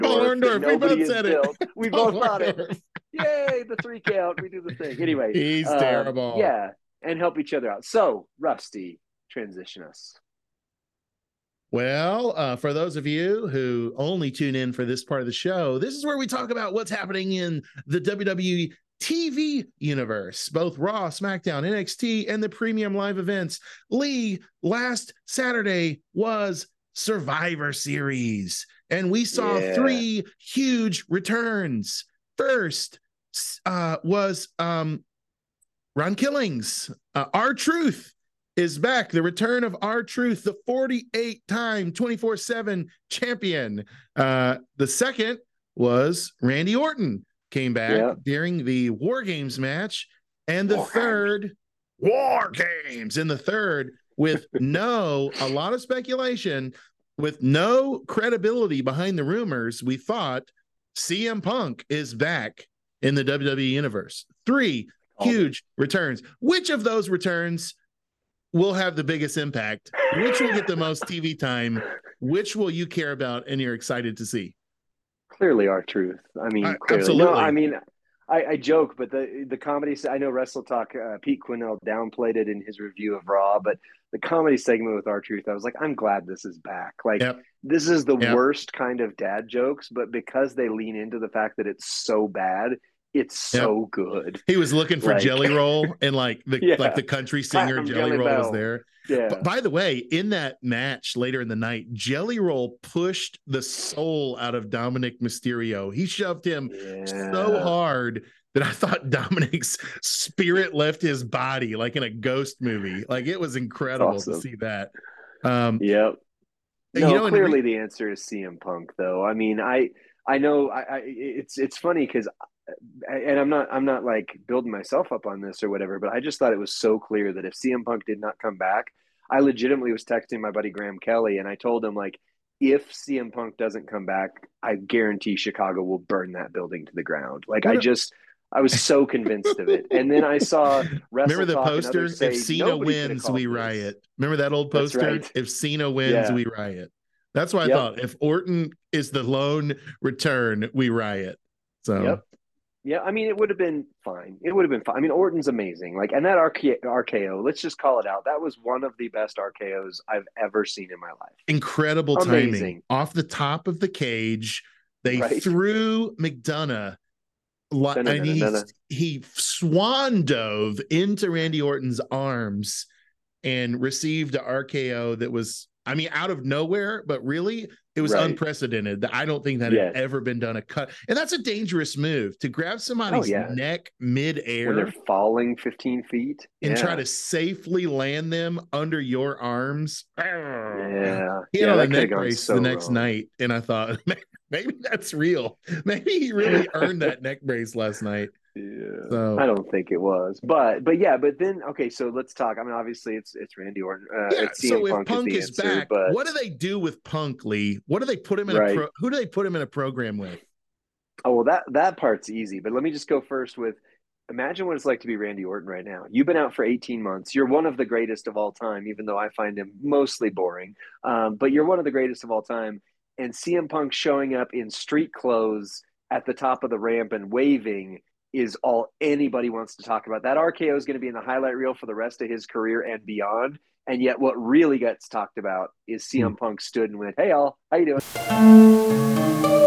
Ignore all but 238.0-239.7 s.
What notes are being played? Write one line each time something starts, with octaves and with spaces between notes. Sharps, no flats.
F5
A3
C#3
D#3
D5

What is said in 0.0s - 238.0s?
Paul Orndorff. We both said it. We both thought it. Yay, the three count. We do the thing. Anyway, he's um, terrible. Yeah, and help each other out. So, Rusty, transition us. Well, uh, for those of you who only tune in for this part of the show, this is where we talk about what's happening in the WWE TV universe, both Raw, SmackDown, NXT, and the premium live events. Lee, last Saturday was Survivor Series, and we saw yeah. three huge returns. First, uh, was um, Ron Killings. Uh, R-Truth is back. The return of R-Truth, the 48 time 24 7 champion. Uh, the second was Randy Orton came back yeah. during the War Games match. And the War third, games. War Games. In the third, with no, a lot of speculation, with no credibility behind the rumors, we thought CM Punk is back in the WWE universe. Three huge returns. Which of those returns will have the biggest impact? Which will get the most TV time? Which will you care about and you're excited to see? Clearly, R-Truth I mean, uh, absolutely. No, I mean, I, I, joke, but the the comedy. I know Wrestle Talk. Uh, Pete Quinnell downplayed it in his review of Raw, but the comedy segment with R-Truth I was like, I'm glad this is back. Like, yep. this is the yep. worst kind of dad jokes, but because they lean into the fact that it's so bad, it's so yep. good. He was looking for like, Jelly Roll, and like the yeah. like the country singer Jelly, Jelly Roll was there. Yeah. But by the way, in that match later in the night, Jelly Roll pushed the soul out of Dominic Mysterio. He shoved him yeah. so hard that I thought Dominic's spirit left his body, like in a ghost movie. Like it was incredible awesome. to see that. Um, yep. No, you know, clearly the answer is CM Punk, though. I mean, I I know I, I it's it's funny because and I'm not I'm not like building myself up on this or whatever, but I just thought it was so clear that if CM Punk did not come back, I legitimately was texting my buddy Graham Kelly and I told him like if CM Punk doesn't come back, I guarantee Chicago will burn that building to the ground. Like what I just I was so convinced of it. And then I saw Remember the poster? If Cena wins, we riot. Remember that old poster? Right. If Cena wins, yeah. we riot. That's why I yep. thought if Orton is the lone return, we riot. So yep. Yeah, I mean, it would have been fine. It would have been fine. I mean, Orton's amazing. Like, and that RK- RKO, let's just call it out. That was one of the best RKOs I've ever seen in my life. Incredible amazing. timing. Off the top of the cage, they right? threw McDonagh. I mean, he, he swan dove into Randy Orton's arms and received a RKO that was I mean, out of nowhere, but really, it was right. unprecedented. I don't think that yes. had ever been done. A cut, and that's a dangerous move to grab oh, somebody's oh, yeah. neck mid-air when they're falling 15 feet and yeah. try to safely land them under your arms. Yeah, he had yeah, a neck brace so the next wrong. night, and I thought maybe that's real. Maybe he really earned that neck brace last night. Yeah. So, I don't think it was, but but yeah, but then okay, so let's talk. I mean, obviously it's it's Randy Orton. Uh, yeah. so if Punk, Punk is, is answer, back, but... what do they do with Punk Lee? What do they put him in right. a pro, who do they put him in a program with? Oh well, that that part's easy. But let me just go first with imagine what it's like to be Randy Orton right now. You've been out for 18 months. You're one of the greatest of all time, even though I find him mostly boring. Um, but you're one of the greatest of all time. And CM Punk showing up in street clothes at the top of the ramp and waving is all anybody wants to talk about. That RKO is going to be in the highlight reel for the rest of his career and beyond. And yet, what really gets talked about is CM mm. Punk stood and went, "Hey, all, how you doing?